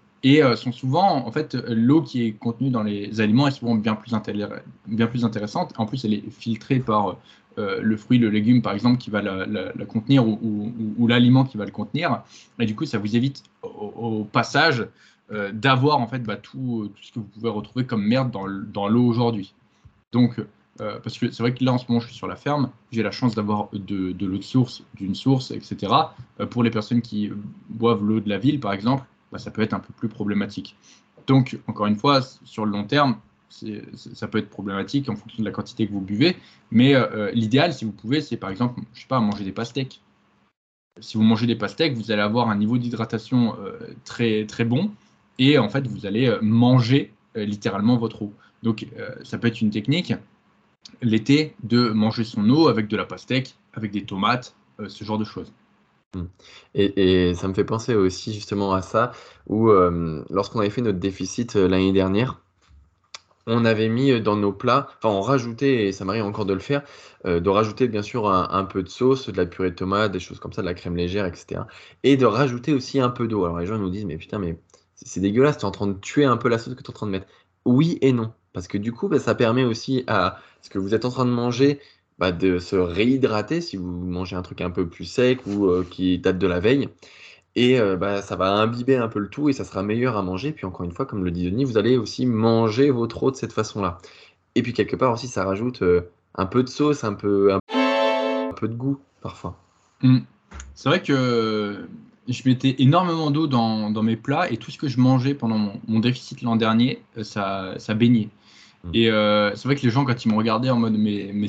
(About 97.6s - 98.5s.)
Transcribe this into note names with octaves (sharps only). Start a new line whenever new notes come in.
C4 A4 C#5 E5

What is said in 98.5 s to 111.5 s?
peu de goût parfois. Mm. C'est vrai que je mettais énormément d'eau dans, mes plats et tout ce que je mangeais pendant mon, déficit l'an dernier, euh, ça, ça baignait. Mm. Et euh, c'est vrai que les gens, quand ils me regardaient en mode mais, mais